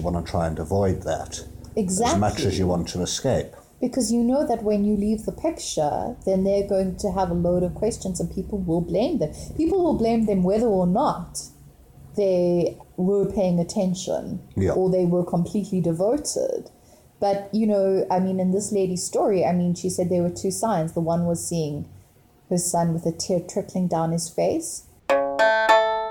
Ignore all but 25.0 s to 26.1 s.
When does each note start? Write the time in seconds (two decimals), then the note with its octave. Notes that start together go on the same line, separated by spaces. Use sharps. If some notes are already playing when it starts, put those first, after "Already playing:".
25.10 C#3
25.39 A3
25.69 A3 A4